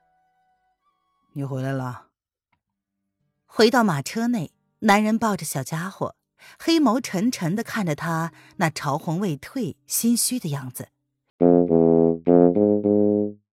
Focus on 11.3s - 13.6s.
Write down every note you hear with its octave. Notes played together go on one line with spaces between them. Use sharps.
F2
E2
F2
G#2
G#2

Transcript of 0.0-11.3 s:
你回来了。回到马车内，男人抱着小家伙，黑眸沉沉的看着他那潮红未退、心虚的样子，